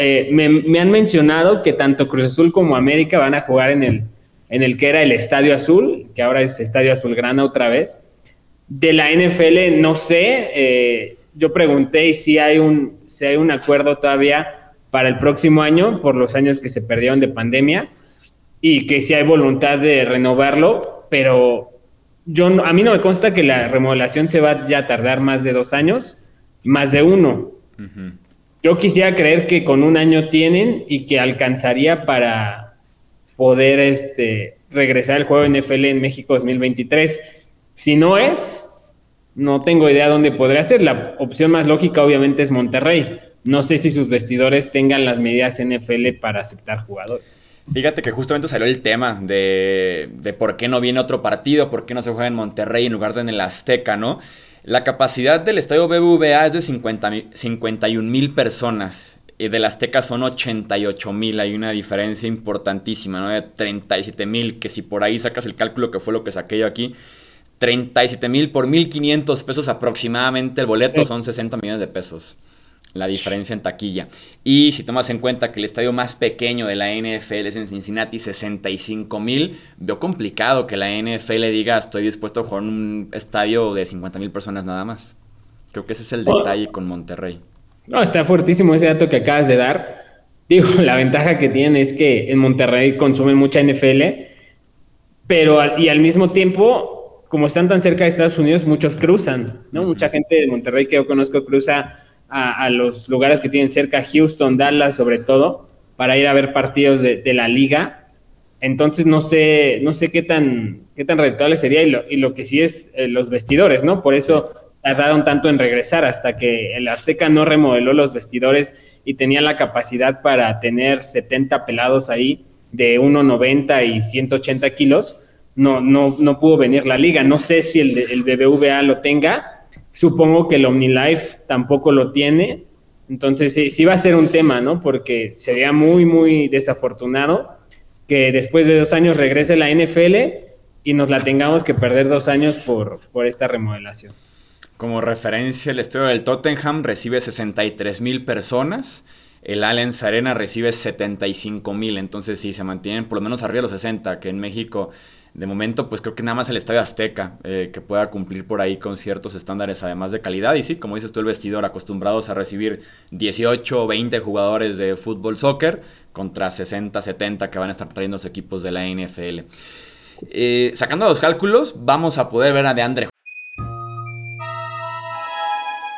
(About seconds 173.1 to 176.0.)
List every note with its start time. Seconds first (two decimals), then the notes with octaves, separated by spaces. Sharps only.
173.26 D#7
173.58 A#2 D#6
174.06 D7
174.39 E5 A#5 D#6 E6
174.82 B5
175.17 G#5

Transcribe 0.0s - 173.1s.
Eh, me, han mencionado que tanto Cruz Azul como América van a jugar en el, en el que era el Estadio Azul, que ahora es Estadio Azul Grana otra vez. De la NFL no sé, eh, yo pregunté si hay, un, si hay un acuerdo todavía para el próximo año por los años que se perdieron de pandemia y que si hay voluntad de renovarlo, pero yo a mí no me consta que la remodelación se va ya a tardar más de dos años, más de uno. Yo quisiera creer que con un año tienen y que alcanzaría para poder este, regresar al juego NFL en México 2023. Si no es, no tengo idea dónde podría ser. La opción más lógica obviamente es Monterrey. No sé si sus vestidores tengan las medidas NFL para aceptar jugadores. Fíjate que justamente salió el tema de, de por qué no viene otro partido, por qué no se juega en Monterrey en lugar de en el Azteca, ¿no? La capacidad del estadio BBVA es de 50, 51 mil personas. Y del Azteca son 88 mil. Hay una diferencia importantísima, ¿no? De 37 mil. Que si por ahí sacas el cálculo que fue lo que saqué yo aquí. 37 mil por 1.500 pesos aproximadamente el boleto son 60 millones de pesos la diferencia en taquilla. Y si tomas en cuenta que el estadio más pequeño de la NFL es en Cincinnati, 65 mil, veo complicado que la NFL diga estoy dispuesto a jugar en un estadio de 50 mil personas nada más. Creo que ese es el detalle con Monterrey. No, está fuertísimo ese dato que acabas de dar. Digo, la ventaja que tienen es que en Monterrey consumen mucha NFL, pero y al mismo tiempo, como están tan cerca de Estados Unidos, muchos cruzan, ¿no? Mucha gente de Monterrey que yo conozco cruza a, los lugares que tienen cerca, Houston, Dallas sobre todo, para ir a ver partidos de, la liga. Entonces no sé, no sé qué tan, qué tan rentable sería y lo, que sí es eh, los vestidores, ¿no? Por eso tardaron tanto en regresar hasta que el Azteca no remodeló los vestidores y tenía la capacidad para tener 70 pelados ahí de 1,90 y 180 kilos. No, no, no pudo venir la liga. No sé si el, el BBVA lo tenga, Supongo que el OmniLife tampoco lo tiene. Entonces sí, sí va a ser un tema, ¿no? Porque sería muy, muy desafortunado que después de dos años regrese la NFL y nos la tengamos que perder dos años por, por esta remodelación. Como referencia, el estadio del Tottenham recibe 63 mil personas. El Allianz Arena recibe 75 mil. Entonces, sí, se mantienen por lo menos arriba de los 60, que en México de momento, pues creo que nada más el Estadio Azteca eh, que pueda cumplir por ahí con ciertos estándares, además de calidad. Y sí, como dices tú, el vestidor, acostumbrados a recibir 18 o 20 jugadores de fútbol soccer contra 60, 70 que van a estar trayendo los equipos de la NFL. Eh, sacando los cálculos, vamos a poder ver a DeAndre